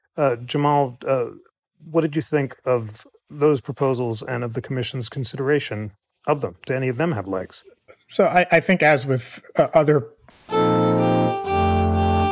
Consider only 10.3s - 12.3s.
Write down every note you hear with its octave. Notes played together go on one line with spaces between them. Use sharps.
A#2 F3 C4 D#4 A4
G4
F2 D3 A3 D4 G4
G4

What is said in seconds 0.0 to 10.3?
Uh, Jamal, uh, what did you think of those proposals and of the Commission's consideration of them? Do any of them have legs? So I, I think, as with uh, other